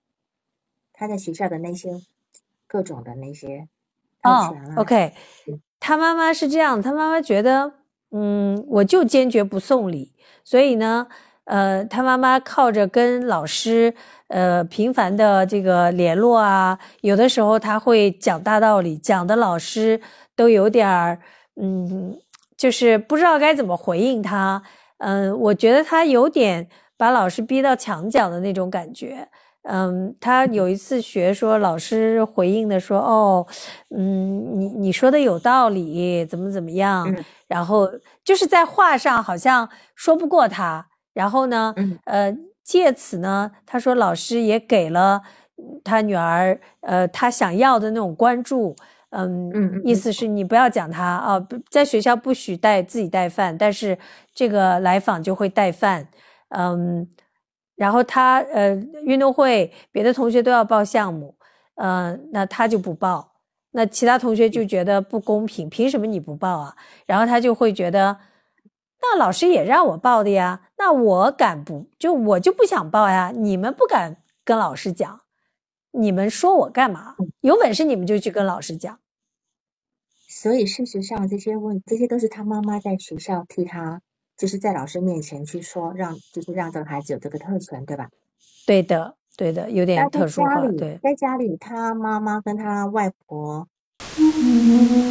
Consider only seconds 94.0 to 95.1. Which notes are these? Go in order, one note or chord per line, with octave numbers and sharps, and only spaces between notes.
D#4
B3
A#3
A#3
B3
B3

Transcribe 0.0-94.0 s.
他在学校的那些各种的那些 特哦，，OK，嗯他妈妈是这样，他妈妈觉得，嗯，我就坚决不送礼，所以呢，呃，他妈妈靠着跟老师，呃，频繁的这个联络啊，有的时候他会讲大道理，讲的老师都有点儿，嗯，就是不知道该怎么回应他，嗯，我觉得他有点把老师逼到墙角的那种感觉。嗯，他有一次学说，老师回应的说：“哦，嗯，你你说的有道理，怎么怎么样？”嗯。然后就是在话上好像说不过他，然后呢，嗯。呃，借此呢，他说老师也给了他女儿呃他想要的那种关注，嗯嗯，意思。是你不要讲他啊，不在学校不许带自己带饭，但是这个来访就会带饭，嗯，然后他呃运动会别的同学都要报项目，嗯，那他就不报，那其他同学就觉得不公平，凭什么你不报啊？然后他就会觉得。那老师也让我报的呀，那我敢不就我就不想报呀？你们不敢跟老师讲，你们说我干嘛？有本事你们就去跟老师讲。所以事实上，这些问这些都是他妈妈在学校替他，就是在老师面前去说，让就是让这个孩子有这个特权，对吧？对的，对的，有点特殊化。对，在家里，他妈妈跟他外婆